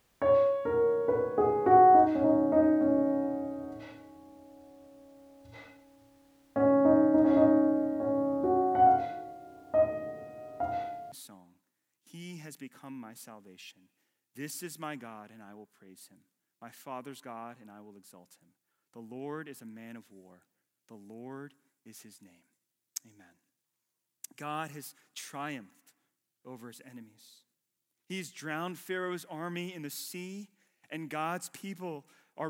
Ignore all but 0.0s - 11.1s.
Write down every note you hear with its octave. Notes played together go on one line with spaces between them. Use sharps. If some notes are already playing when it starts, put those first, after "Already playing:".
C#5
A#4
B4
G#4
F#4
D#4
C#4
D#4
D#4
C#4
C#4
D#4
D#4
C#4
D#4
C#4
F#4
F#5
F5
D#5
F5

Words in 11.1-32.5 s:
song. He has become my salvation. This is my God, and I will praise him my Father's God, and I will exalt him. The Lord is a man of war. The Lord is his name. Amen. God has triumphed over his enemies. He's drowned Pharaoh's army in the sea, and God's people are